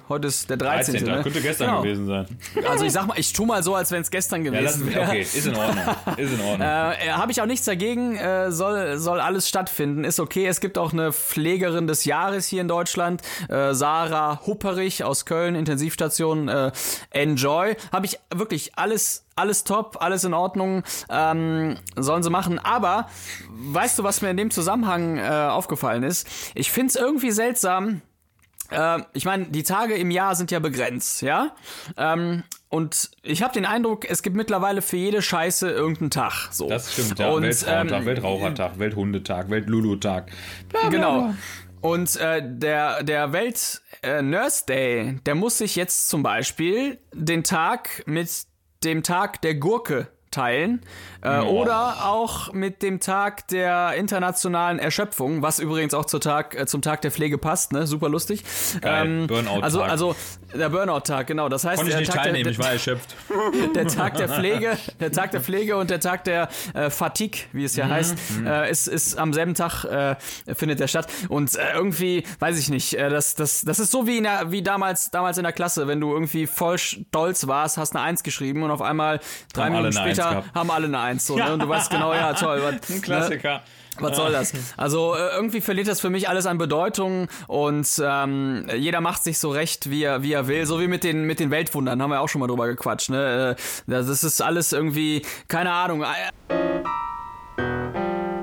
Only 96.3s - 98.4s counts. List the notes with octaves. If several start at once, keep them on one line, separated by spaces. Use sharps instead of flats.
E3 F3 C#4 D#5
A#5 B5 D6 E6
E1 B3 F#4 G6
F3 G3